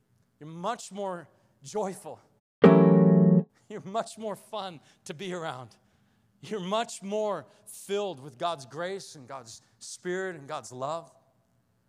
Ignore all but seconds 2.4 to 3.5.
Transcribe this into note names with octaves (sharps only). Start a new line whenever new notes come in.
E3 F#3 A3 C#4 G4 A#4